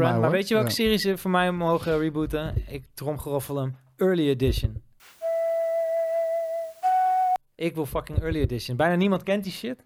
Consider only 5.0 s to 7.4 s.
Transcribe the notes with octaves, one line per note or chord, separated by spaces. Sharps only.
E5
F#5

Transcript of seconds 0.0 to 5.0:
mij. Maar weet je welke Ja. series ze voor mij mogen rebooten? Ik tromgeroffel hem. Early Edition.